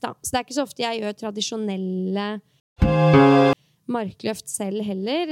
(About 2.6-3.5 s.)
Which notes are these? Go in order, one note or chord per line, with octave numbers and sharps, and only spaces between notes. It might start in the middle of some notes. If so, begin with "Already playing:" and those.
D#3 G4 C5 F5 G#5
C#3